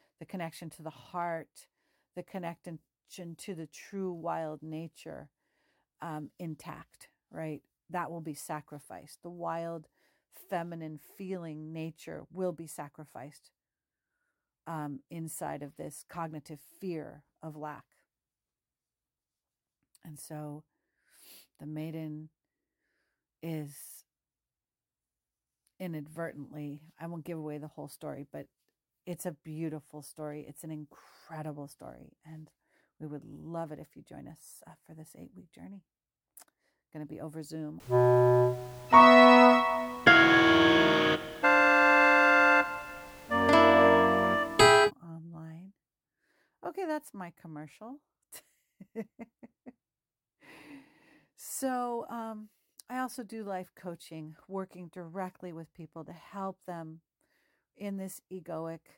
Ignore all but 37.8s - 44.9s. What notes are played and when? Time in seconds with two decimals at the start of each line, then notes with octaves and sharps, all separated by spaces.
37.88 B2
38.93 B3 E5 A#5 C#6 E6
40.07 D#3 E4 F#4 F5 G#6
41.43 D4 C5 F5 A5
43.30 F#2 A#3 D5
43.49 D4 E4
44.60 G#4 E5 G5 B5